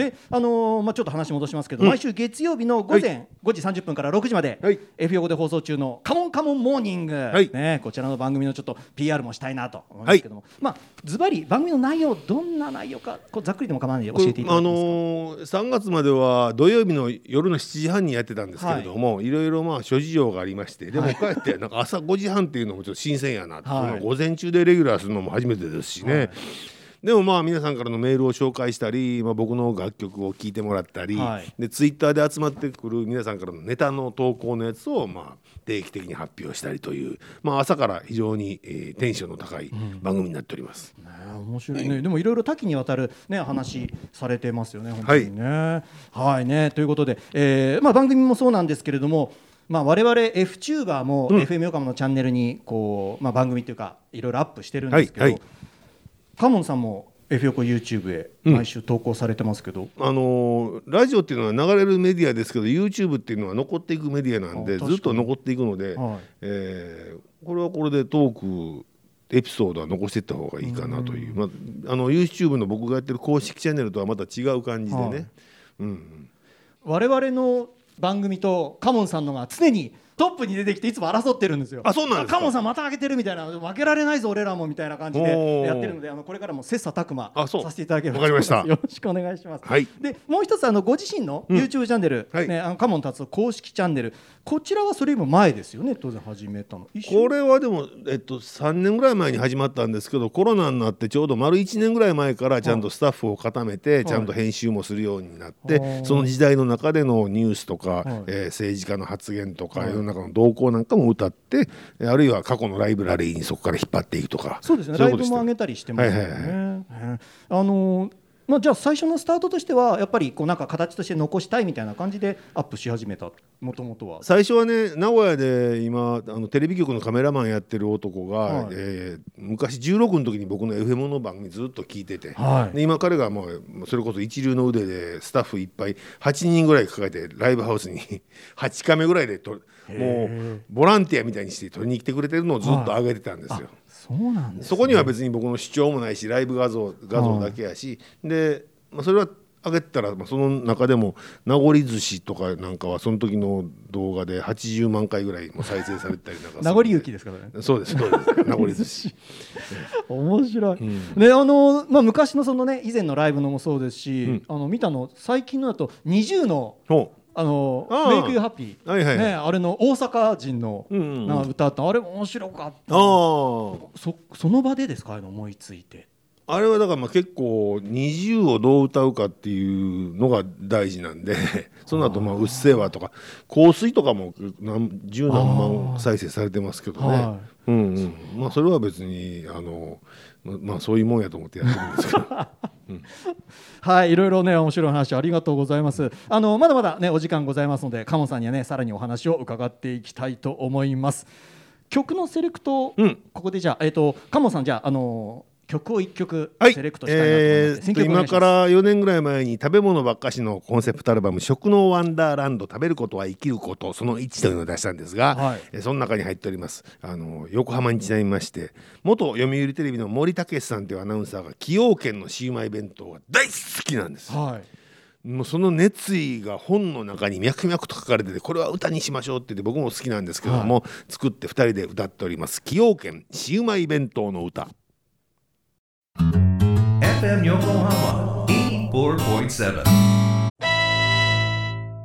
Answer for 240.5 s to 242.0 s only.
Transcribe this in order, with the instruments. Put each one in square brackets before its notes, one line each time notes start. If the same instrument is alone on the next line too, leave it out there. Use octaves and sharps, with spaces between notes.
[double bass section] A1 [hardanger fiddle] E5 B5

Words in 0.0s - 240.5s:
で、あのーまあ、ちょっと話戻しますけど、うん。毎週月曜日の午前5時30分から6時まで、はい。F 横で放送中の「カモンカモンモーニング」い。ね、こちらの番組のちょっと PR もしたいなと思いますけども、まあズバリ番組の内容どんな内容かこうざっくりでも構わないので教えていただあけますか、のー、3月までは土曜日の夜の7時半にやってたんですけれども、い、ろいろまあ諸事情がありましてでも帰ってなんか朝5時半っていうのもちょっと新鮮やな、はい。午前中でレギュラーするのも初めてですしね、でもまあ皆さんからのメールを紹介したり、まあ、僕の楽曲を聴いてもらったり、はい。でツイッターで集まってくる皆さんからのネタの投稿のやつをまあ定期的に発表したりという、まあ、朝から非常に、えーテンションの高い番組になっております。ね面白いね、でもいろいろ多岐にわたる、ね、話されてますよね、本当にね。はい、ね。ということで、えーまあ、番組もそうなんですけれども、まあ、我々 F チューバーも FM 横浜のチャンネルにこう、まあ、番組というかいろいろアップしてるんですけど、はいはい。カモンさんも F 横 YouTube へ毎週投稿されてますけど、あのーラジオっていうのは流れるメディアですけど YouTube っていうのは残っていくメディアなんでずっと残っていくので、はい。えーこれはこれでトーク エピソードは残していった方がいいかなという、まあ、あの YouTube の僕がやってる公式チャンネルとはまた違う感じでね、はい。うん、我々の番組とカモンさんのが常にトップに出てきていつも争ってるんですよ。あそうなんですか？カモンさんまた上げてるみたいな負けられないぞ俺らもみたいな感じでやってるのであのこれからも切磋琢磨させていただければわかりました。よろしくお願いします。はい。でもう一つあのご自身のうん。YouTube チャンネル、はい。ねあのカモン達夫公式チャンネル。こちらはそれよりも前ですよね当然始めたの。これはでも、えっと、3年ぐらい前に始まったんですけどコロナになってちょうど丸1年ぐらい前からちゃんとスタッフを固めて、い。ちゃんと編集もするようになって、はいその時代の中でのニュースとか、はい。えー政治家の発言とか、はい。世の中の動向なんかも歌ってあるいは過去のライブラリーにそこから引っ張っていくとか。そうですね。ライブも上げたりしてますよね。はいはいはい。うんあのーまあ、じゃあ最初のスタートとしてはやっぱりこうなんか形として残したいみたいな感じでアップし始めた？もともとは。最初はね名古屋で今あのテレビ局のカメラマンやってる男が、はい。えー昔16の時に僕の FM の番組ずっと聞いてて、はい。で今彼がもうそれこそ一流の腕でスタッフいっぱい8人ぐらい抱えてライブハウスに 8カメぐらいでともうボランティアみたいにして撮りに来てくれてるのをずっと上げてたんですよ。そうなんです、ね、そこには別に僕の主張もないしライブ画像画像だけやし、で、まあ、それは 上げてたら、まあ、その中でも名残寿司とかなんかはその時の動画で80万回ぐらいも再生されたりなんか名残雪ですからね。そうですそうです。名残寿司。面白い、ん。ねあのまあ、昔のそのね以前のライブのもそうですし、うん。あの見たの最近のだと20のほあのメイクユーハッピー、はいはいはい。ね、あれの大阪人の、うんうん。うんな歌ってあれ面白かった。そその場でですか？あの思いついて ああれはだからまあ結構20をどう歌うかっていうのが大事なんで その後まあうっせぇわとか香水とかも何十何万再生されてますけどね、はうんうん。まあそれは別にあのままあそういうもんやと思ってやってるんですけど。はい、いろいろね面白い話ありがとうございます。あのまだまだねお時間ございますので、カモさんにはねさらにお話を伺っていきたいと思います。曲のセレクト、うん。ここでじゃあえっ、とカモさんじゃああの曲を一曲はいセレクトしたいなと思います。えー選曲お願いします今から4年ぐらい前に食べ物ばっかしのコンセプトアルバム「食のワンダーランド食べることは生きることその1」というのを出したんですが、はいえーその中に入っておりますあの横浜にちなみまして 元読売テレビの森武さんというアナウンサーが崎陽軒のシウマイ弁当が大好きなんです。はい。もうその熱意が本の中に脈々と書かれててこれは歌にしましょうって言って僕も好きなんですけども、作って2人で歌っております崎陽軒シウマイ弁当の歌。FM Yokohama 84.7